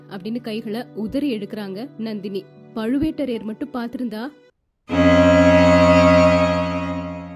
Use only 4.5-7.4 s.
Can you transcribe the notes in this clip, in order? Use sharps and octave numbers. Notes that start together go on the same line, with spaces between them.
F2 C#4 D#5